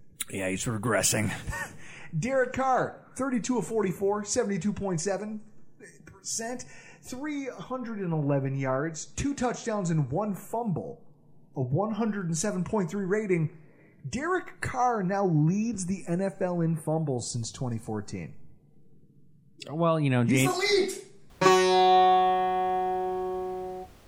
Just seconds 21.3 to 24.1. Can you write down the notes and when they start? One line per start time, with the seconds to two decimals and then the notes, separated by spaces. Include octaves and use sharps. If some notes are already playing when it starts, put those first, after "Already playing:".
21.41 F#3 F#4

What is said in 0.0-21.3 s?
yeah, he's regressing. Derek Carr, 32 of 44, 72.7%, 311 yards, two touchdowns, and one fumble. A 107.3 rating. Derek Carr now leads the NFL in fumbles since 2014. Well, you know, He's elite!